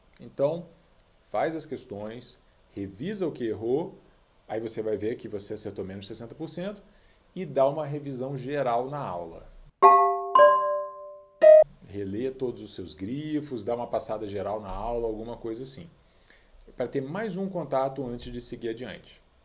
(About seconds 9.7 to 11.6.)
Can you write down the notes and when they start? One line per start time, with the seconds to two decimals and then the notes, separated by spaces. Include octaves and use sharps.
9.83 G4 F5 A5
10.35 D5 C6
11.42 D#5 E5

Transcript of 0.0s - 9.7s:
Então, faz as questões, revisa o que errou, aí você vai ver que você acertou menos de 60% e dá uma revisão geral na aula.